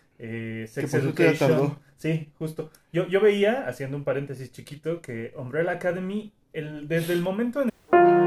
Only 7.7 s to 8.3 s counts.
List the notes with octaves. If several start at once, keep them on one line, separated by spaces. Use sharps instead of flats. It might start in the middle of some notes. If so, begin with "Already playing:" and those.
D#3 F#3 F4